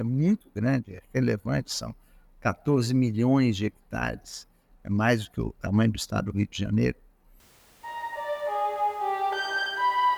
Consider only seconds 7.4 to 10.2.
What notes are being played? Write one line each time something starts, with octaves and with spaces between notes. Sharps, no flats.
A#5
D5
G#4
G4
G6
B5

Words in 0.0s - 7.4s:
muito grande, relevante, são 14 milhões de hectares, é mais do que o tamanho do estado do Rio de Janeiro,